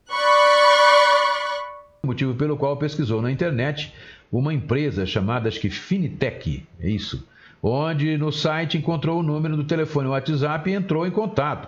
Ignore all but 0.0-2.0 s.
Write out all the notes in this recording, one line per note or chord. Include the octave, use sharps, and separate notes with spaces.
D5 B5 C#6 F#6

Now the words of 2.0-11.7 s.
motivo pelo qual pesquisou na internet uma empresa chamada, acho que Finitec, é isso, onde no site encontrou o número do telefone WhatsApp e entrou em contato.